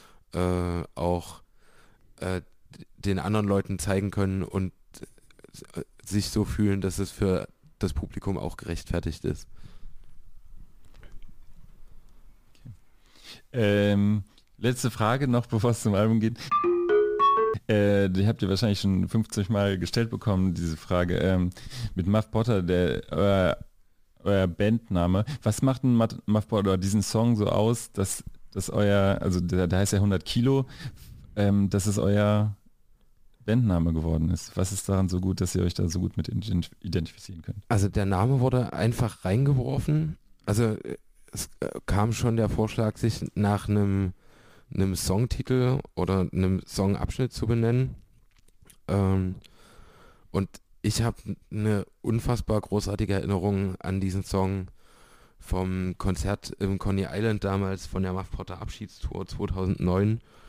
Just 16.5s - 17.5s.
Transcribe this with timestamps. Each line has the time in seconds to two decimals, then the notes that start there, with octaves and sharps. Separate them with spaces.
16.51 D6
16.64 F4
16.89 G#4
17.19 C#6
17.37 A4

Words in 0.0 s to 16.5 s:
äh, auch äh, den anderen Leuten zeigen können und äh, sich so fühlen, dass es für das Publikum auch gerechtfertigt ist. Ähm, letzte Frage noch, bevor es zum Album geht.